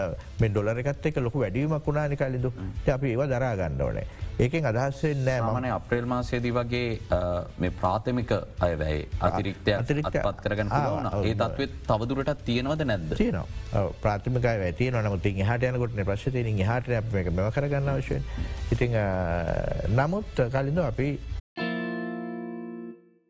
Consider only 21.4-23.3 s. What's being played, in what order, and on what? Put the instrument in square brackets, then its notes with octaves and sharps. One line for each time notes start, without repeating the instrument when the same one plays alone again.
[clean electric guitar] F3 A#3 E4 F4